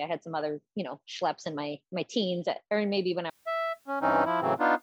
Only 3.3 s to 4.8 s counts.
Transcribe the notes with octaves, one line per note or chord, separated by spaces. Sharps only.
E5
C#4
G2 E3 C4 C#4 D#4
F3 E4
A2 C#3 E3 F#3 C4
B3 D4 D#4 F4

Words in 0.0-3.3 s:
I had some other, you know, schleps in my my teens, or maybe when I